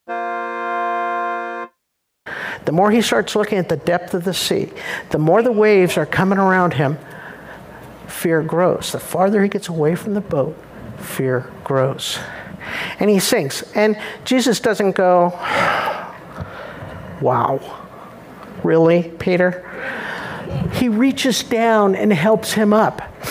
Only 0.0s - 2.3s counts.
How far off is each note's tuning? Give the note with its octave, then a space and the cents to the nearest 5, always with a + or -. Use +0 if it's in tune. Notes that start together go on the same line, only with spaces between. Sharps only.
A#3 +0 F4 +0 C5 +0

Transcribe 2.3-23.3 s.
the more he starts looking at the depth of the sea, the more the waves are coming around him, fear grows. The farther he gets away from the boat, fear grows. And he sinks. And Jesus doesn't go, wow, really, Peter? He reaches down and helps him up.